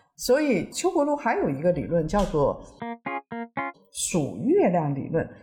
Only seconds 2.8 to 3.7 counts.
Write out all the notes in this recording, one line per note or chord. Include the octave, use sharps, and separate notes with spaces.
A#3
C#4 F4 G#4
A#3
C#4 F4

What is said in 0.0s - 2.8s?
所以邱国禄还有一个理论叫做